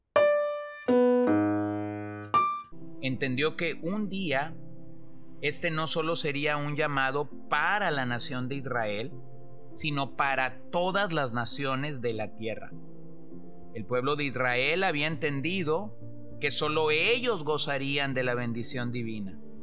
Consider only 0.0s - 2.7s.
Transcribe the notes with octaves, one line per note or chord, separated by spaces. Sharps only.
D5
B3
G#2
D6